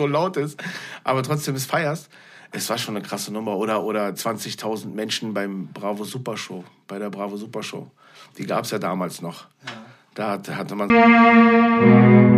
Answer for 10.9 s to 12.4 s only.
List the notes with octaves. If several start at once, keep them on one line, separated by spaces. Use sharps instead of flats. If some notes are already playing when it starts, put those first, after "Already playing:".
Already playing: A#3
B2 G#3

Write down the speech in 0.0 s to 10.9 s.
so laut ist, aber trotzdem es feierst. Es war schon eine krasse Nummer. Oder, oder 20.000 Menschen beim Bravo Super Show, bei der Bravo Super Show. Die gab's ja damals noch. Da hatte, man